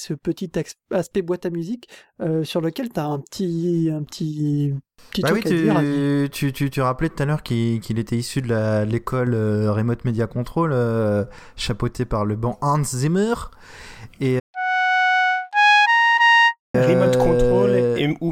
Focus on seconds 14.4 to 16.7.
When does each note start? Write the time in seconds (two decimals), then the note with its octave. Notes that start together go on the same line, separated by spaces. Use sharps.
14.57 F#5
15.55 G#5
15.87 A#5
16.19 A#5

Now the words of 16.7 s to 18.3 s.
Remote Control et, ou